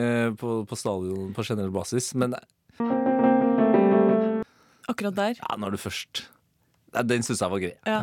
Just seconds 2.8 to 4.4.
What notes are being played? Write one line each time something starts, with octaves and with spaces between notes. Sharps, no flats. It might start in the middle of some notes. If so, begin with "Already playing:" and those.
Already playing: A#3
C4
C4
A#3
C4
A#3
A3
G3
A3
A3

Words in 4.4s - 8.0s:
Akkurat der. ja, når du først Den syns jeg var grei, Ja.